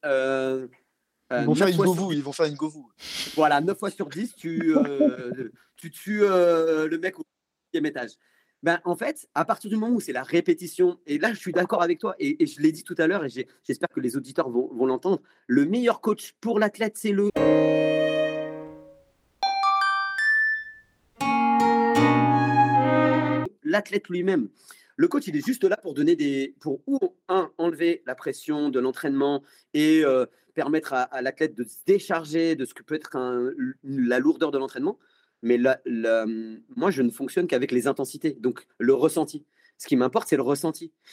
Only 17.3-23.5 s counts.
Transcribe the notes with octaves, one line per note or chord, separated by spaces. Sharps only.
D#3 C#4 C5 C#5 D#5
G5
D6
G6
A6
A#3 C#4
A#4
B2 C#4 D4
G#5
C4 D#4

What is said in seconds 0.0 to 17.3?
Euh, euh, ils vont faire une go ils vont faire une go Voilà, 9 fois sur 10, tu, euh, tu tues le mec au deuxième étage. ben, en fait, à partir du moment où c'est la répétition, et là je suis d'accord avec toi, et, je l'ai dit tout à l'heure, et j'espère que les auditeurs vont, vont l'entendre, le meilleur coach pour l'athlète, c'est